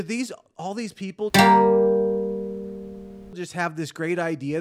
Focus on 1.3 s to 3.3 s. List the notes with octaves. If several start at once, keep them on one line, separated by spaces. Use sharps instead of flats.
G3 A#3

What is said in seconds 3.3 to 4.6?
just have this great idea